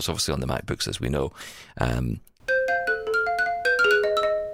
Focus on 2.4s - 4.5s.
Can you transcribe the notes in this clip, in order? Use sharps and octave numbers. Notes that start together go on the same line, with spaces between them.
C5 G6
F5 G6
A4 F#6
A4
F6
F5
F#6
F5
B4 G6
F6
G#4
F#6
D#5
E6
D#5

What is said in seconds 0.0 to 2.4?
It's obviously on the MacBooks, as we know. Um,